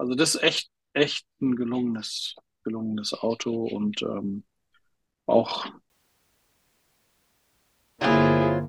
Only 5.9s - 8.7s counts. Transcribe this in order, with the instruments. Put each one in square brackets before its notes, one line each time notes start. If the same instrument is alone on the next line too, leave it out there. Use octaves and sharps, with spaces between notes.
[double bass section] G1 D3 A#3 [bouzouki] F#3 C4 F4 [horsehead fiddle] E4 G#4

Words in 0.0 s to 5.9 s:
Also das ist echt, echt ein gelungenes, gelungenes Auto und ähm, auch,